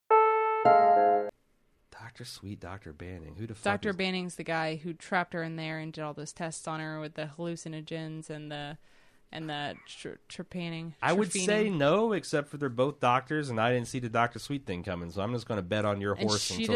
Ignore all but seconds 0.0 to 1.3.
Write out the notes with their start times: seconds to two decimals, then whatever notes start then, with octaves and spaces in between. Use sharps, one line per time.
0.11 A4
0.65 G#3 F5
0.96 G#2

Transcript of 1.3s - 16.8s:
Doctor Sweet, Doctor Banning. Who the fuck? Doctor is- Banning's the guy who trapped her in there and did all those tests on her with the hallucinogens and the and the tr- trepanning. I would say no, except for they're both doctors, and I didn't see the Doctor Sweet thing coming, so I'm just going to bet on your And horse she until